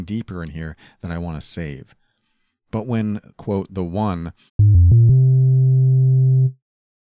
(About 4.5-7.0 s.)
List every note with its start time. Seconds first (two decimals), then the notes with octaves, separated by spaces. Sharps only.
4.59 G#2
4.75 F2
4.92 A#2
5.09 C3